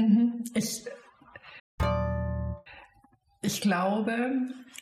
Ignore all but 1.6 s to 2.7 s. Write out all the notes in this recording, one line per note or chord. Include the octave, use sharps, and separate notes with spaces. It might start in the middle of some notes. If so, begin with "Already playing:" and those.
D#2 A#2 F3 F#3 D5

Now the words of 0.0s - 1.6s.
ich,